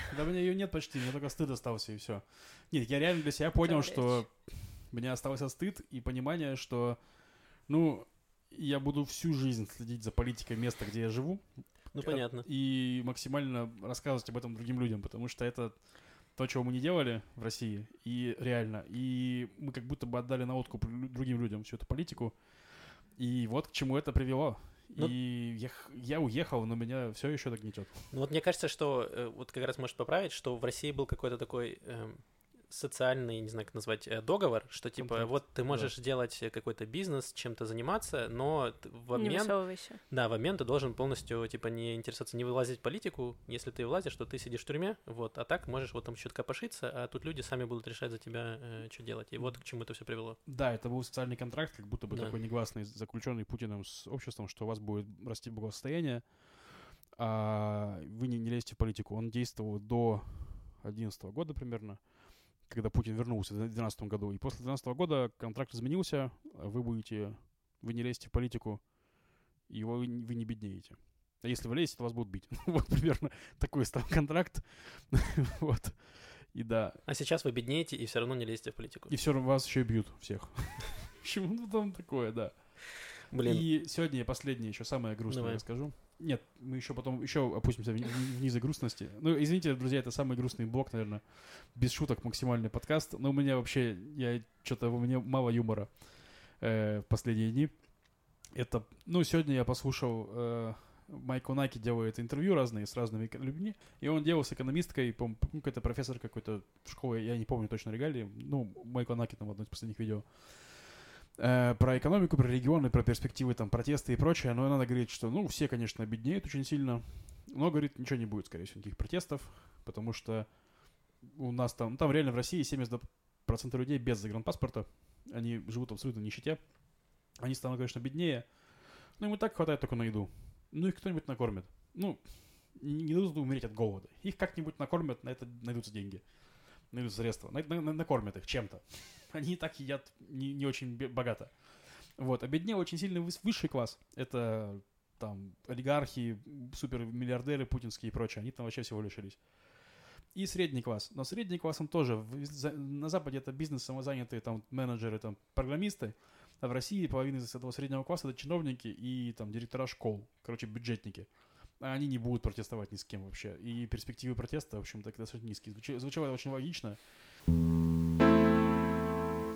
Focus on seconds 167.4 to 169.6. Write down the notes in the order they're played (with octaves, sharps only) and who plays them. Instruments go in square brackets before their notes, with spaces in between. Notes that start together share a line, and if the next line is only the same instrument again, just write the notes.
[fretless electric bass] E2
[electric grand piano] A3 C4 E4